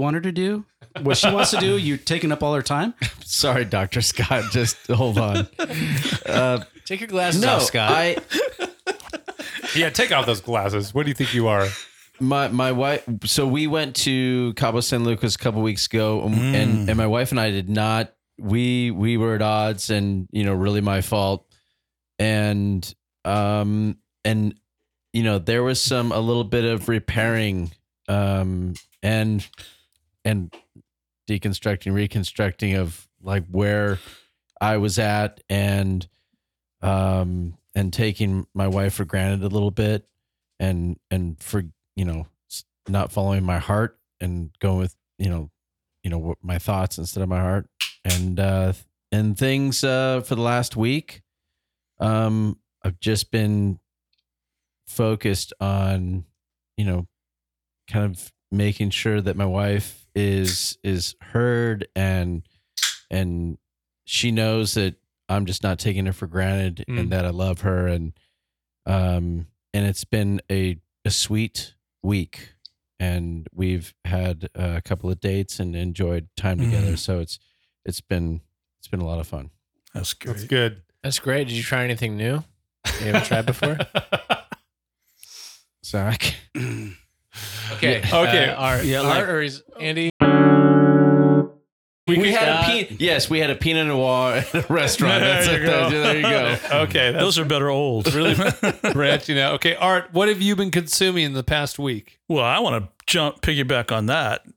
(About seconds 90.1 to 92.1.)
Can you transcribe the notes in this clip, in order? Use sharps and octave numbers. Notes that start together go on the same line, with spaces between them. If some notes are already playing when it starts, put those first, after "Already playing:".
D3 F#3 C#4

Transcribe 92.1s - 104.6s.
We we had Scott? a pe- yes, we had a Pinot Noir at a restaurant. That's There it. you go. There you go. okay, that's Those are better old. really branching out. Okay, Art, what have you been consuming in the past week? Well, I want to jump piggyback on that.